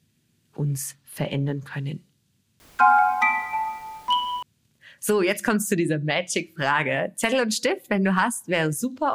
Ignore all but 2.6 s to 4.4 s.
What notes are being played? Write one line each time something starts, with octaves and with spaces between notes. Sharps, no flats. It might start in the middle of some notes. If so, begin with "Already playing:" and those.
F#5 G#5 C6 F6 G6
F#5
A5 D#6 B6 D7
A5
B5 F#7 G7